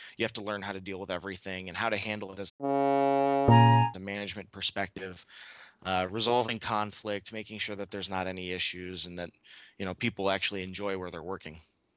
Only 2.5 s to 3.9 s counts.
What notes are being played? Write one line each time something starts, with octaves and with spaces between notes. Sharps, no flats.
C#3
A#2 G#5 A#5